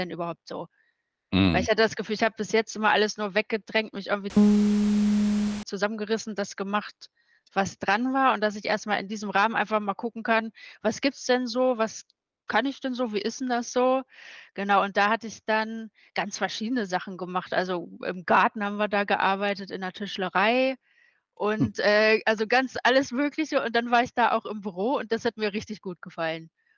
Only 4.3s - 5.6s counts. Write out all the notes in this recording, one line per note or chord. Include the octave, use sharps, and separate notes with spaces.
G#3